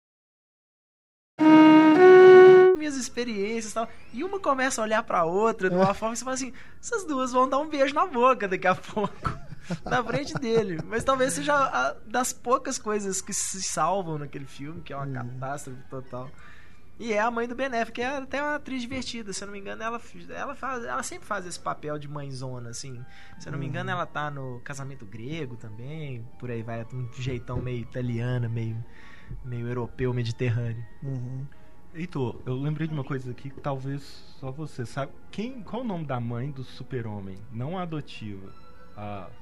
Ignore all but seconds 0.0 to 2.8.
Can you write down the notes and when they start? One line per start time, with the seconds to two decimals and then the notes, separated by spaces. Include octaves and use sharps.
1.42 D#4
1.99 F#4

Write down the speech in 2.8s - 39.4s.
minhas experiências e tal. E uma começa a olhar pra outra de uma forma que você fala assim: essas duas vão dar um beijo na boca daqui a pouco na frente dele. Mas talvez seja a, das poucas coisas que se salvam naquele filme, que é uma uhum. catástrofe total. E é a mãe do Benéfico, que é até uma atriz divertida, se eu não me engano, ela, ela, faz, ela sempre faz esse papel de mãezona, assim. Se eu não me engano, uhum. ela tá no Casamento Grego também, por aí vai, um jeitão meio italiano, meio, meio europeu, mediterrâneo. Uhum. Heitor, eu lembrei de uma coisa aqui que talvez só você sabe. Quem, qual o nome da mãe do super-homem? Não a adotiva a